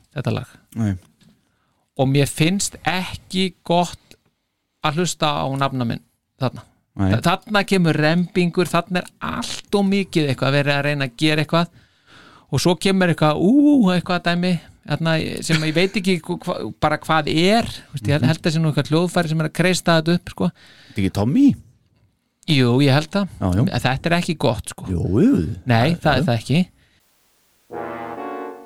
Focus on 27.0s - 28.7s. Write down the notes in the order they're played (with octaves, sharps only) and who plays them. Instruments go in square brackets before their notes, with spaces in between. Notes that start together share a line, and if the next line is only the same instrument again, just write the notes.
[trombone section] E2 A#2
A#3 C#4 D4 F4 F#4 A4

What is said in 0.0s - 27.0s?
þetta lag. Nei. og mér finnst ekki gott að hlusta á nafna minn þarna þarna kemur rembingur, þarna er allt og mikið eitthvað að vera að reyna að gera eitthvað og svo kemur eitthvað ú, eitthvað dæmi þarna, sem ég veit ekki hva, bara hvað er Vist, ég held að sé nú eitthvað hljóðfæri sem er að kreista þetta upp sko. Þetta ekki Tommy? jú, ég held það Já, já. Þetta er ekki gott sko. Jú, nei, það er það ekki